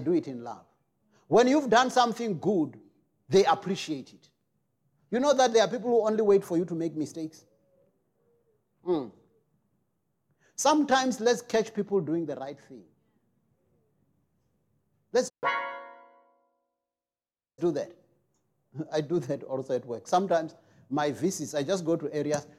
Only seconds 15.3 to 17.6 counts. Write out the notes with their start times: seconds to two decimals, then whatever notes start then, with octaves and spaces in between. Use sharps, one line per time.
15.43 B4 C#5 F5 A#5 B5 C#6